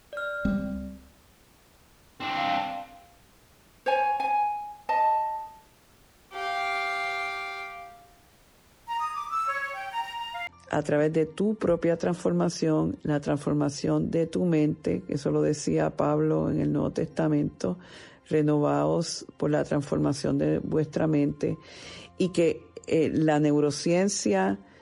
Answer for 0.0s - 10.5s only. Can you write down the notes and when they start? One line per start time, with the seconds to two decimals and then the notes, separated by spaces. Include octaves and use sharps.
0.13 D5 F6
0.45 C#2 G3 C4
2.20 C4 D4
2.37 F5
3.86 C5 C#5 G#5
4.20 G#5
4.89 D#5 A5
6.33 G4 F5
8.88 A#5
8.99 D#6
9.14 D6
9.30 E6
9.47 C#5
9.61 C#5
9.74 G5
9.91 A#5
10.04 A#5
10.18 A#5
10.31 F5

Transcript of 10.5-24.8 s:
a través de tu propia transformación, la transformación de tu mente, eso lo decía Pablo en el Nuevo Testamento, renovados por la transformación de vuestra mente, y que eh, la neurociencia,